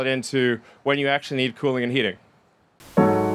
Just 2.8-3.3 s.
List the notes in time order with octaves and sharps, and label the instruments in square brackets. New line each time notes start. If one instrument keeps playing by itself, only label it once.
[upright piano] G#2 F#3 A4 C#5